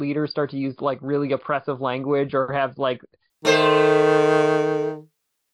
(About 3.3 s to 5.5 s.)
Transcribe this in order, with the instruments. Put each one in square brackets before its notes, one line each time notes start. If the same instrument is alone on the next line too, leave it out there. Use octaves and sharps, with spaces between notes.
[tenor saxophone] D#3 [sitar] A3 C5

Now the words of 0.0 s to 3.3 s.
leaders start to use like really oppressive language or have like